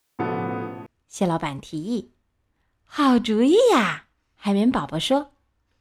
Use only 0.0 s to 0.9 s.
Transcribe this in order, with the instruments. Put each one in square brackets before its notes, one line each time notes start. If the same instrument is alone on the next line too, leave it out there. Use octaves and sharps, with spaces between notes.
[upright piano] A1 B2 F3 B3 A4 D#6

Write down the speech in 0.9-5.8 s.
蟹老板提议。“好主意呀！”海绵宝宝说。